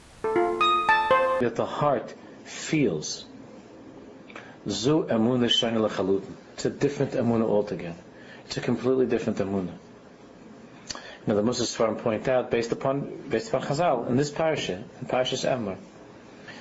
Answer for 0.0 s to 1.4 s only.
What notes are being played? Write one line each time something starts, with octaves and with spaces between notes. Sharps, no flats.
A4
F4
D#6
A5
C5